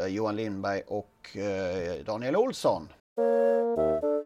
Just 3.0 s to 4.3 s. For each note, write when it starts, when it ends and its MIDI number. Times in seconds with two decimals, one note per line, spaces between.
3.18 3.71 58
3.18 3.60 73
3.77 3.94 39
3.77 4.00 76
4.02 4.17 62
4.02 4.19 69